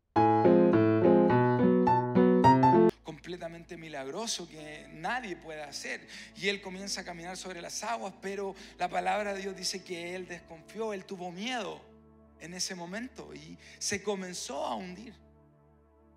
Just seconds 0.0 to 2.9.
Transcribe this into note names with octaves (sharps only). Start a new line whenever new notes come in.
A2 G#5
F3 G#3 C4
A2
F3 G#3 C4
B2
F#3 B3
B2 A5
F#3 B3
C3 A#5
A5
F3 A3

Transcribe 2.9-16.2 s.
completamente milagroso que nadie puede hacer. Y él comienza a caminar sobre las aguas, pero la palabra de Dios dice que él desconfió, él tuvo miedo en ese momento y se comenzó a hundir.